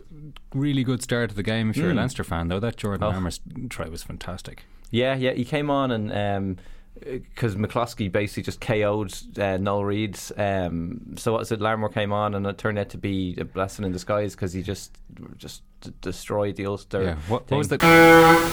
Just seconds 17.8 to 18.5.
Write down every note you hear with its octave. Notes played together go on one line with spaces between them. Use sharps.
E3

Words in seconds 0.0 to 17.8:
really good start to the game if you're a Mm. Leinster fan, though. That Jordan Oh. Try was fantastic. Yeah, yeah, he came on and. Um, because McCloskey basically just KO'd uh, Noel Reid's. Um, so what was it? Larmour came on, and it turned out to be a blessing in disguise because he just just d- destroyed the Ulster. yeah. What, what was thing.